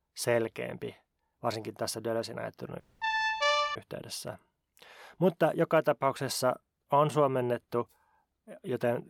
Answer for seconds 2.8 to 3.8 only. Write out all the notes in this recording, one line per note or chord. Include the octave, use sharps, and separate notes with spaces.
A5
D5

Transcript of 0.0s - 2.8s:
selkeämpi, varsinkin tässä Dölösin ajattelun